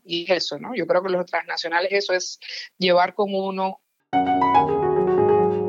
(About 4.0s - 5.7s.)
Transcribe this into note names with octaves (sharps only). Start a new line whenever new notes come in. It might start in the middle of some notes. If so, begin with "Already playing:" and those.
F#2 F#5
F#5
F#2
B5
D#2 G#5
G#4
D#2
F#4
F#3 G#4
F#4
G#2 G#4
G#4
F#3